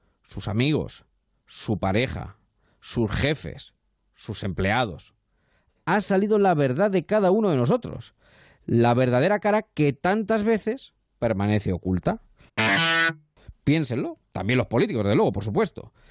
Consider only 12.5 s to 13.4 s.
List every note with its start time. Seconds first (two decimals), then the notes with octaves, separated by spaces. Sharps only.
12.59 A2
12.68 G2
12.76 E3